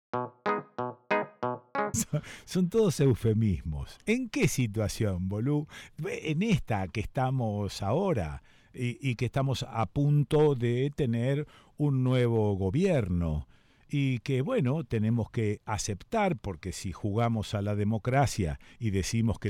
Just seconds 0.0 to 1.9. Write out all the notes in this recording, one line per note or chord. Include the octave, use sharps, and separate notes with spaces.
B2
G#3 B3 D#4 G#4
B2
G#3 B3 D#4 G#4
B2
G#3 C#4